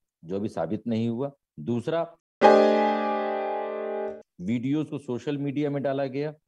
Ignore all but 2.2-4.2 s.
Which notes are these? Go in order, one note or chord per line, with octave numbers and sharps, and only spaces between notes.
A3 D4 G4 C5 D#5 G#5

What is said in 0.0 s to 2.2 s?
जो अभी साबित नहीं हुआ। दूसरा